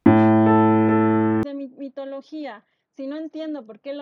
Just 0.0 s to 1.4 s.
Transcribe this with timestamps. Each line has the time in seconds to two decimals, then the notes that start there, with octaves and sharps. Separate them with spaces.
0.06 A2
0.46 A4
0.88 A4